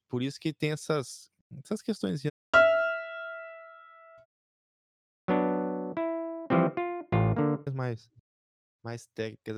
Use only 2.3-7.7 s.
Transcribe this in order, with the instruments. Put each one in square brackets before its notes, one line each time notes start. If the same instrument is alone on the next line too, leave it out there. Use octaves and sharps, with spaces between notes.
[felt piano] E5 F6
[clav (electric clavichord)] F#3 B3 D4
E4
E3 F3 G3 C4
F4
A1 F4
D3 A#3